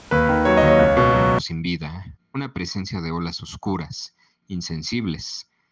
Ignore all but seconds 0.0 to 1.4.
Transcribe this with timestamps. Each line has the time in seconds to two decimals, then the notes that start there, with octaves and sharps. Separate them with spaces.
0.11 D#2 B4
0.29 D#3
0.45 F#3 C#5
0.57 D#5
0.63 D#2
0.68 C#5
0.79 C#2
0.97 B2
1.13 F#3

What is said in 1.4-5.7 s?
sin vida, una presencia de olas oscuras, insensibles.